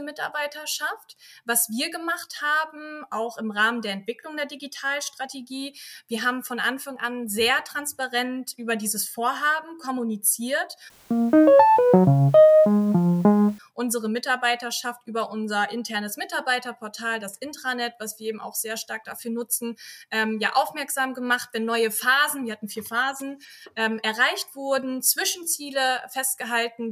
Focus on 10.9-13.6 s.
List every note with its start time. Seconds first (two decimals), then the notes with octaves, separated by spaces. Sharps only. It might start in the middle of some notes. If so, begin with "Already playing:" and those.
11.11 A#3
11.33 D#4
11.47 C#5
11.59 A5
11.78 B4
11.94 F#3
12.07 C#3
12.34 D#5
12.66 G#3
12.94 F3
13.25 G#3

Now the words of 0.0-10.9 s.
Mitarbeiterschaft. Was wir gemacht haben, auch im Rahmen der Entwicklung der Digitalstrategie, wir haben von Anfang an sehr transparent über dieses Vorhaben kommuniziert,